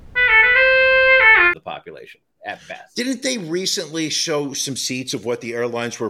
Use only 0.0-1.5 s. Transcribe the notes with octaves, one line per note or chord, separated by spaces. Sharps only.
B4
A4
B4
C5
A4
F4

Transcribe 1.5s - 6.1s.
the population at best. Didn't they recently show some seats of what the airlines were